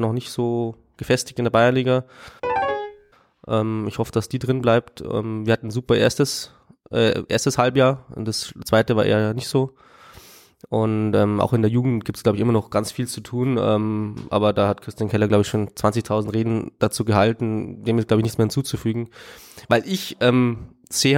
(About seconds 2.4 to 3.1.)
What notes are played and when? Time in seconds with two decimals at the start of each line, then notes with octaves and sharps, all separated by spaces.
2.43 B4
2.50 A5
2.56 G5
2.62 C#5
2.68 G#4